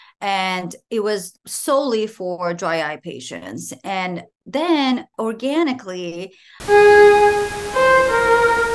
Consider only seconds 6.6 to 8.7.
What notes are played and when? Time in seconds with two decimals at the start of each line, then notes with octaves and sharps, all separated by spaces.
6.70 G#4
7.75 C5
8.10 A#4